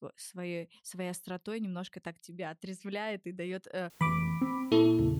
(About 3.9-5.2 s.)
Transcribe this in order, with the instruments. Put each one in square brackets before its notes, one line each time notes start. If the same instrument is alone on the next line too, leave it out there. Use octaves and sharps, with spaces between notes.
[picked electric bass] F1 E3 [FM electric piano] B5 D6
[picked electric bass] C4
[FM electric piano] A#2 E4 A4
[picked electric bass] B1 E2 C#3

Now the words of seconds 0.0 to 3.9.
своей, своей остротой, немножко так тебя отрезвляет и дает э,